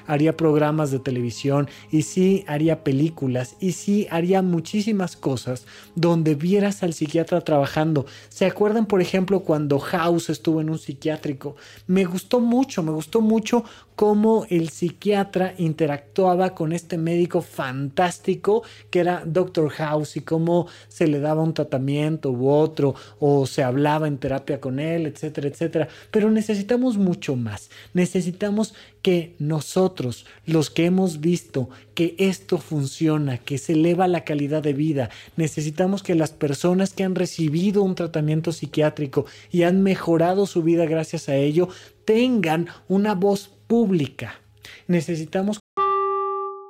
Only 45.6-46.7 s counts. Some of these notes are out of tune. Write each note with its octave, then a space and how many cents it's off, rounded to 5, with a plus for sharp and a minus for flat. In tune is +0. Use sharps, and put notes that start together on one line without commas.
G4 +0 G#5 -5 D6 +0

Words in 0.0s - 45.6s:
haría programas de televisión y sí haría películas y sí haría muchísimas cosas donde vieras al psiquiatra trabajando. ¿Se acuerdan por ejemplo cuando House estuvo en un psiquiátrico? Me gustó mucho, me gustó mucho cómo el psiquiatra interactuaba con este médico fantástico que era Doctor House y cómo se le daba un tratamiento u otro o se hablaba en terapia con él, etcétera, etcétera. Pero necesitamos mucho más. Necesitamos que nosotros, los que hemos visto que esto funciona, que se eleva la calidad de vida, necesitamos que las personas que han recibido un tratamiento psiquiátrico y han mejorado su vida gracias a ello, tengan una voz pública. Necesitamos